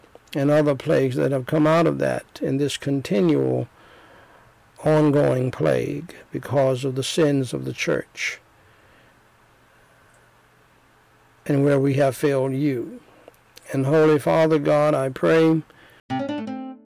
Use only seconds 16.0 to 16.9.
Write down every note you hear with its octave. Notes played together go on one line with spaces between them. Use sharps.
C3
C#4
D4
A3
C4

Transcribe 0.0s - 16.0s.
and other plagues that have come out of that in this continual ongoing plague because of the sins of the church and where we have failed you. And Holy Father God, I pray